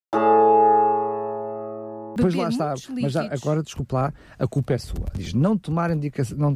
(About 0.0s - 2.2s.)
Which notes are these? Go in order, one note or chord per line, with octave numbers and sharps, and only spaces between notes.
A2 G#4 A5